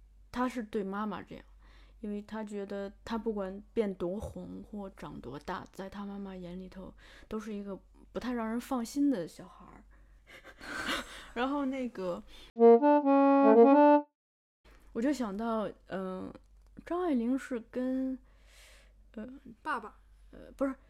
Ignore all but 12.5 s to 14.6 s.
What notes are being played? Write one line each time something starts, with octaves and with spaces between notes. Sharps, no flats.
A#3
D4
C#4
A3
A#3
C#4
D4